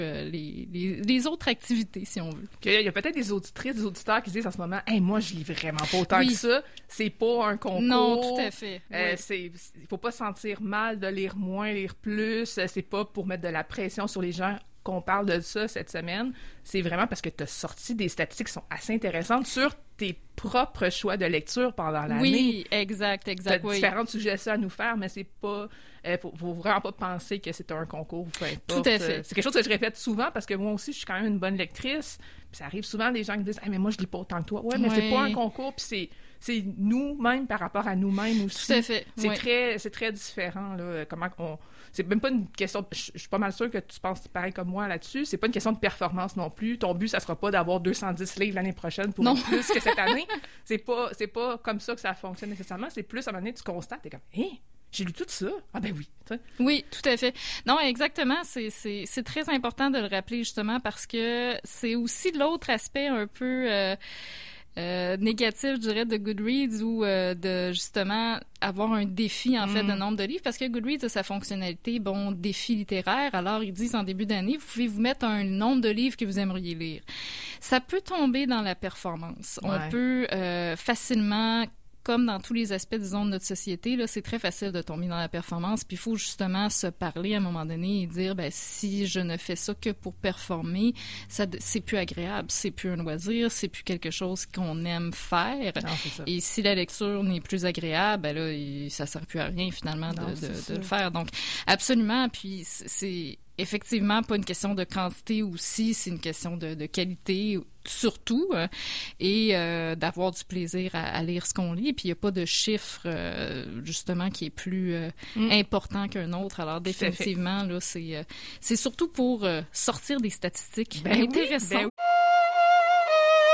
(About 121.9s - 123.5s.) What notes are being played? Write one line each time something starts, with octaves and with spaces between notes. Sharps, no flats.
F5
F5
D#5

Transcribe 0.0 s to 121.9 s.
euh, les, les, les autres activités, si on veut. Il y a peut-être des auditrices, des auditeurs qui disent en ce moment, hey, moi, je lis vraiment pas autant Oui. que ça. C'est pas un concours. Non, tout à fait. Euh, Oui. c'est, il faut pas se sentir mal de lire moins, lire plus. Euh, C'est pas pour mettre de la pression sur les gens qu'on parle de ça cette semaine. C'est vraiment parce que tu as sorti des statistiques qui sont assez intéressantes sur tes propres choix de lecture pendant l'année. Oui, exact, exact. Oui. différentes suggestions à nous faire, mais c'est pas, euh, faut, faut vraiment pas penser que c'est un concours ou peu importe. Tout à fait. Euh, C'est quelque chose que je répète souvent parce que moi aussi, je suis quand même une bonne lectrice. Puis ça arrive souvent des gens qui disent, ah mais moi je lis pas autant que toi. Ouais, mais c'est Ouais. pas un concours. Puis c'est, c'est nous-mêmes par rapport à nous-mêmes aussi. Tout à fait. C'est oui. très, c'est très différent là. Comment on, c'est même pas une question. Je suis pas mal sûre que tu penses pareil comme moi là-dessus. C'est pas une question de performance non plus. Ton but, ça sera pas d'avoir 210 livres l'année prochaine pour Non. plus que cette année. c'est pas, c'est pas comme ça que ça fonctionne nécessairement. C'est plus à un moment donné, tu constates, t'es comme, hé, j'ai lu tout ça. Ah ben oui. Oui, tout à fait. Non, exactement. C'est, c'est, c'est très important de le rappeler justement parce que c'est aussi l'autre aspect un peu euh, euh, négatif, je dirais, de Goodreads ou euh, de justement avoir un défi en fait de nombre de livres parce que Goodreads a sa fonctionnalité bon défi littéraire. Alors ils disent en début d'année, vous pouvez vous mettre un nombre de livres que vous aimeriez lire. Ça peut tomber dans la performance. Ouais. On peut euh, facilement comme dans tous les aspects, disons, de notre société, là, c'est très facile de tomber dans la performance. Puis il faut justement se parler à un moment donné et dire, ben, si je ne fais ça que pour performer, ça, c'est plus agréable, c'est plus un loisir, c'est plus quelque chose qu'on aime faire. Non. Et si la lecture n'est plus agréable, ben là, il- ça sert plus à rien finalement Non, de, de, de le faire. Donc, absolument. Puis c'est- c'est effectivement pas une question de quantité aussi, c'est une question de, de qualité surtout euh, et euh, d'avoir du plaisir à, à lire ce qu'on lit. Puis il n'y a pas de chiffre euh, justement qui est plus euh, Mm. important qu'un autre. Alors Tout définitivement là, c'est euh, c'est surtout pour euh, sortir des statistiques Ben oui, intéressantes. ben